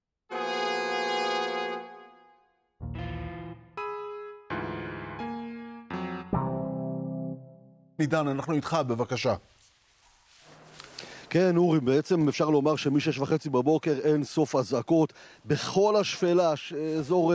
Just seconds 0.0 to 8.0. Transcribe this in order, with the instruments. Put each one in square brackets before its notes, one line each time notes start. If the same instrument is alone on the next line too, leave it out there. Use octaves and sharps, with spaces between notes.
[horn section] F3 A#3 B3 F#4 G#4
[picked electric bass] A#1 D#2 A#2
[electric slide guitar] E3 F4
[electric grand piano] G#4 B5 E6 D#7
D2 G#2 E3 F4
A#3 G#5
F2 F#3
[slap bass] C3 E3 G3